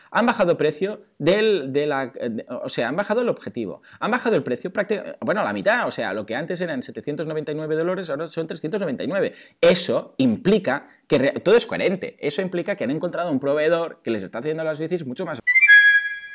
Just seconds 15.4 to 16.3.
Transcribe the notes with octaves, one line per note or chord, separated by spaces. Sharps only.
B6
C7
D7
G#6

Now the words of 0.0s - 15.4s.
Han bajado precio del, de la... o sea, han bajado el objetivo. Han bajado el precio prácticamente... Bueno, a la mitad. O sea, lo que antes eran 799 dólares, ahora son 399. Eso implica que... todo es coherente. Eso implica que han encontrado un proveedor que les está haciendo las bicis mucho más